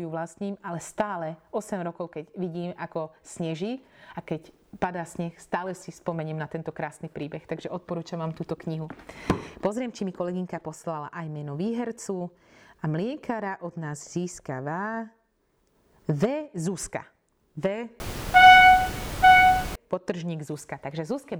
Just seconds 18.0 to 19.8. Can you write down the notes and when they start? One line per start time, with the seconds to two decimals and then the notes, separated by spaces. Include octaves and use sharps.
18.35 F#5
19.23 F#5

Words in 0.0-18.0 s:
ju vlastním, ale stále 8 rokov, keď vidím, ako sneží a keď padá sneh, stále si spomeniem na tento krásny príbeh. Takže odporúčam vám túto knihu. Pozriem, či mi kolegynka poslala aj meno výhercu a mliekára od nás získava V. Zuzka. V.